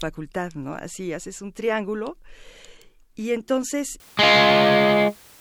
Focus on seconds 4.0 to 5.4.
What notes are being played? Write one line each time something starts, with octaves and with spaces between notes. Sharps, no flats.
G#3 F4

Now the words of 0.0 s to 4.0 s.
facultad, ¿no? Así, haces un triángulo y entonces,